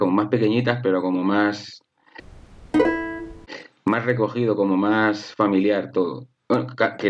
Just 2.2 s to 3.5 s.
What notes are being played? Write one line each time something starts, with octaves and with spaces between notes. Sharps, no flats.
D#4
B4
E4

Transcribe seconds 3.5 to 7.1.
más recogido, como más familiar todo. Bueno, que